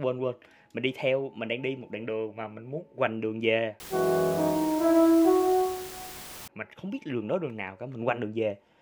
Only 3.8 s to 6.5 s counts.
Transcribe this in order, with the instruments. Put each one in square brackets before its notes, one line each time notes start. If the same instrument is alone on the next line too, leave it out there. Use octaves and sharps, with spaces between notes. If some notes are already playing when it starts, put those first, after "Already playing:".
[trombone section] F#2 E3 G#3 F#4
D#4
E4
F#4